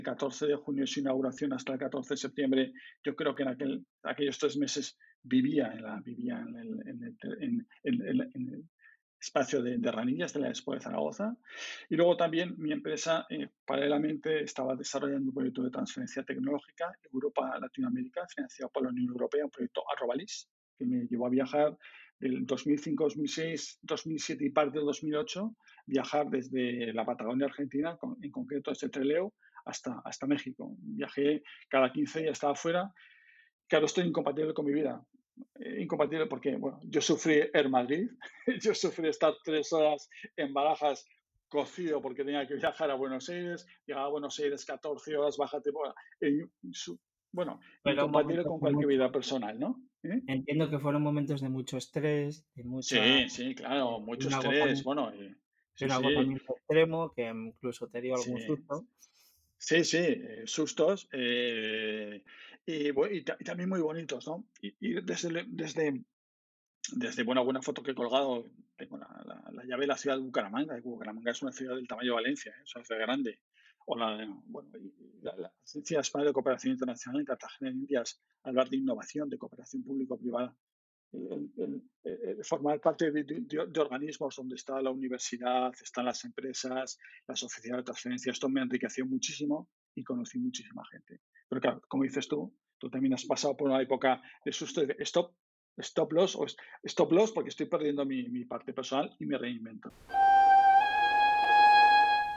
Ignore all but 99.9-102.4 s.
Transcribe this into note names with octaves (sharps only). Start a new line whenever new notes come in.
G5
G#5
G#5